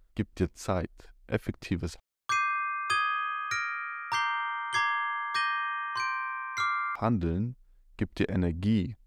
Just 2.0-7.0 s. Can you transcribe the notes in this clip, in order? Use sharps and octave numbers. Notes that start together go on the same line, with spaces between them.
D6 G6 C7 D#7
D#6 G#6 D#7 G7
F6 A#6 D7
A#5 D6 G6 C7 G7
A#5 D6 G#6 C7 G7
D6 G6 A#6 D#7 G7
C6 G6 D7
D6 F6 C7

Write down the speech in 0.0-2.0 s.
gibt dir Zeit. Effektives